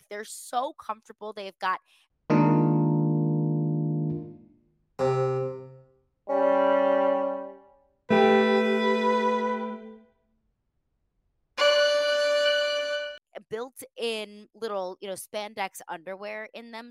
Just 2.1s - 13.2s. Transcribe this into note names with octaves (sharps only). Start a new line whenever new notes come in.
D#3 G#3 A#3 D4 D#4 F4
C3
G3 C#4
A3 G4 B4
D5 F#6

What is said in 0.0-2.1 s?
They're so comfortable. They've got